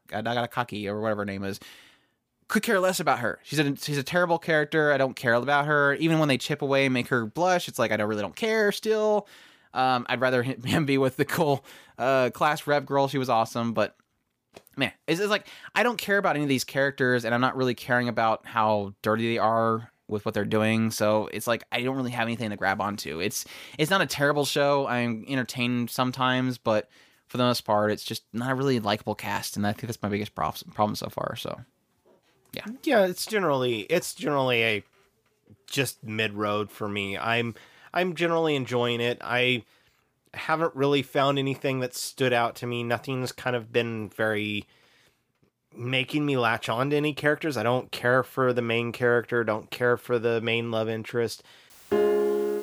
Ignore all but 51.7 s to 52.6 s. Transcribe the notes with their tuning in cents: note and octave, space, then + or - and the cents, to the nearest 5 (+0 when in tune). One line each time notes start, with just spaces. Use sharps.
G#3 +0 C#4 +45 F4 +0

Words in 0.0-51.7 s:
Adakaki or whatever her name is could care less about her. She's a she's a terrible character. I don't care about her. Even when they chip away and make her blush, it's like I don't really don't care still. Um, I'd rather him be with the cool uh, class rev girl. She was awesome, but man, it's, it's like I don't care about any of these characters, and I'm not really caring about how dirty they are with what they're doing. So it's like I don't really have anything to grab onto. It's it's not a terrible show. I'm entertained sometimes, but for the most part, it's just not a really likable cast, and I think that's my biggest problem so far. So yeah. Yeah it's generally it's generally a just mid road for me. I'm i'm generally enjoying it. I haven't really found anything that stood out to me. Nothing's kind of been very making me latch on to any characters. I don't care for the main character don't care for the main love interest.